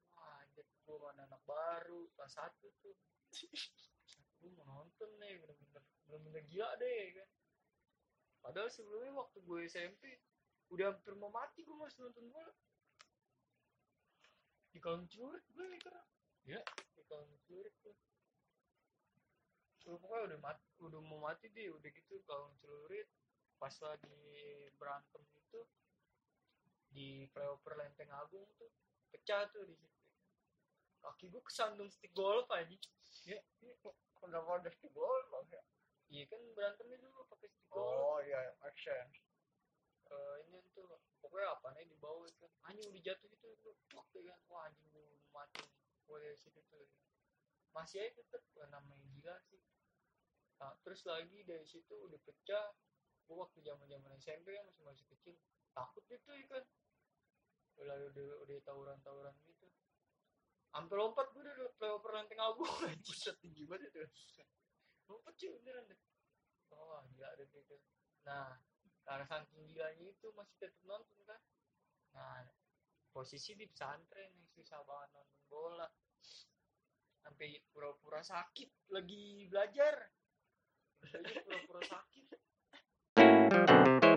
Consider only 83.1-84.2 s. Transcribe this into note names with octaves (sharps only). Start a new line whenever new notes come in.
A2 A#3 C#4 E4 F#4
F3 G3
F#2 B2 D3 C4 F#5
C3
E3 G#3 E4 C5 C#5